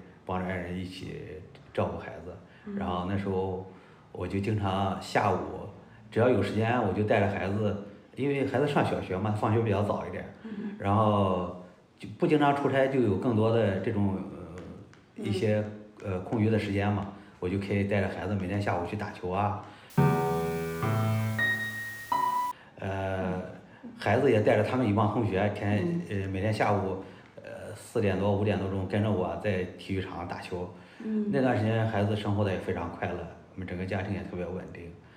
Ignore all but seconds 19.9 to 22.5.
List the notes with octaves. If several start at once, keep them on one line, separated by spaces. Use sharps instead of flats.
E2
A2
A#6
B5